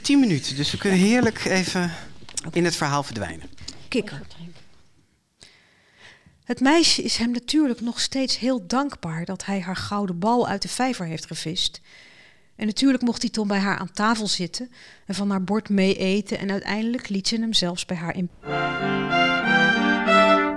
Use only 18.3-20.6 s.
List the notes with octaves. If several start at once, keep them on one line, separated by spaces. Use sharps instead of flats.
D3 F3 C4 F5
D3 G3 C4
F3 C4 F5
E3 G3 A#3 G5
G3 A#3 D4
G3 D4 E5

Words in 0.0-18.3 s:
10 minuten. Dus we kunnen heerlijk even in het verhaal verdwijnen. kikker. Het meisje is hem natuurlijk nog steeds heel dankbaar dat hij haar gouden bal uit de vijver heeft gevist. En natuurlijk mocht hij toen bij haar aan tafel zitten en van haar bord mee eten en uiteindelijk liet ze hem zelfs bij haar in